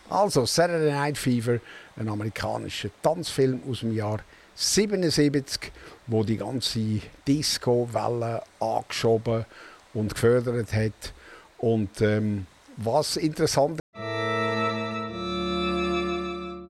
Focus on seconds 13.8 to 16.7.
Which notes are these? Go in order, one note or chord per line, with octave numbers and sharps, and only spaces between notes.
A2 A3 A#4 E5 D6 E6
D2 F#3 F4 D6 E6